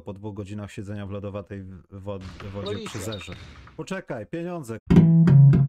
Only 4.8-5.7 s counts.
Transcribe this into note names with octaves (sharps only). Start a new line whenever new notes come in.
C#3
E3
C#3
C#3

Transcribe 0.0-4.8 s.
po dwóch godzinach siedzenia w lodowatej wod wodzie Policja. przy zerze. Poczekaj, pieniądze.